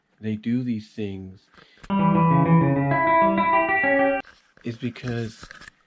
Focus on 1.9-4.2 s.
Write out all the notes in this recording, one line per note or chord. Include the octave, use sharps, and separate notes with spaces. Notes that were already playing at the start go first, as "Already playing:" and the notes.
Already playing: G3
E3
E3
C#3
E3
C#3
C#3
E4
E4
G3
E4
G4
G4
C#4
G4